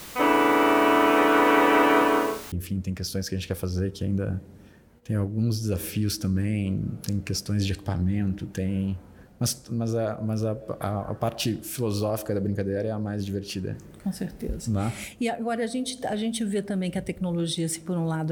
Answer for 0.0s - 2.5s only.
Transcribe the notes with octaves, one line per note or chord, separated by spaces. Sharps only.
C#3 E3 A3 B3 D4